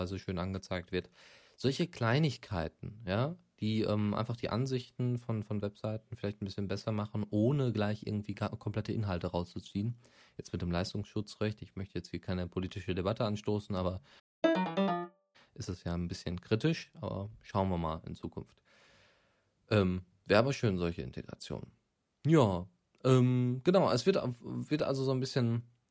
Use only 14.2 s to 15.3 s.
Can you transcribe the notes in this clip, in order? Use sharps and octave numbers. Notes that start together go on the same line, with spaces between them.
E4
F#3
E3
G3
F3